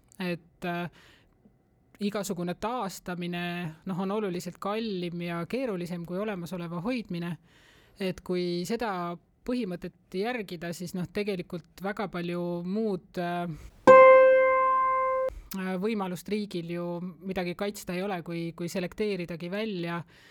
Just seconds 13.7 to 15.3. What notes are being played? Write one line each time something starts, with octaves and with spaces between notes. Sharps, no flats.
C5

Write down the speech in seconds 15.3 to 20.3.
võimalust riigil ju midagi kaitsta ei ole, kui, kui selekteeridagi välja